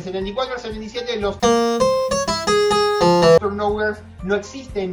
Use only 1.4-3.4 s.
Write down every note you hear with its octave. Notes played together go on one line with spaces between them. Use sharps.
A#3
C5
C#5
E4
G#4
G#4
F3
E3